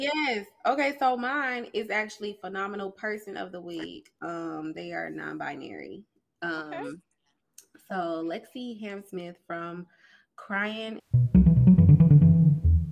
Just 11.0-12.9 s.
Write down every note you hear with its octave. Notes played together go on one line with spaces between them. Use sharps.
B2
C2 F#3
E3
B2
F#3
F#2 E3
D3
D3 E3
D3
F#2 E3
D3
E2